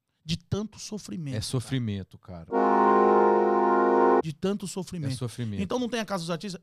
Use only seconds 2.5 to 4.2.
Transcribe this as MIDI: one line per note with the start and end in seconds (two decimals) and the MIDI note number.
2.51 4.19 56
2.51 4.19 60
2.51 4.19 65
2.51 4.19 66
2.51 4.19 70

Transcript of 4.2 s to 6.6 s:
De tanto É sofrimento. sofrimento. Então não tem a Casa dos Artistas?